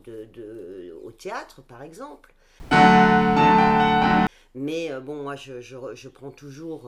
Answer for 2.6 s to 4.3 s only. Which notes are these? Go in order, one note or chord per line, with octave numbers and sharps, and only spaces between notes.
D3 F#3 A3 F#5
D3 F#3 A3 A5
G5
F#5
D3 F#3 A3 G5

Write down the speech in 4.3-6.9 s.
mais euh, bon, moi, je, je, prends toujours